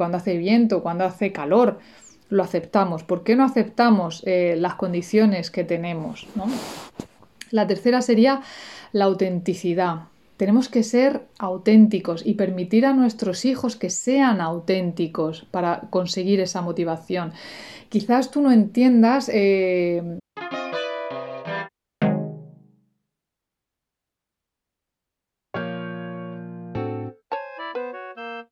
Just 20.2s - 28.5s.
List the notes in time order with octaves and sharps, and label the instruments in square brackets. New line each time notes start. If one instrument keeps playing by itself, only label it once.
[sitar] F4 G#4
C4 F4 D#5
E4 B4 D5
C3
E2 G3 A#3
[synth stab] C3 D#3 F#3 G#3
[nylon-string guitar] A#2 F3 A#3 [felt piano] C#5 F6 G6
[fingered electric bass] A2 D4 [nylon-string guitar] C4 F#4 [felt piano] A4
[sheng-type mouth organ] C5 G#5 [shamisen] C#5 A5
[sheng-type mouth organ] E4 D5
[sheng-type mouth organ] B3 C5 [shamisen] B4
[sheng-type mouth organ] F#4 C#5
A#3 E6 G6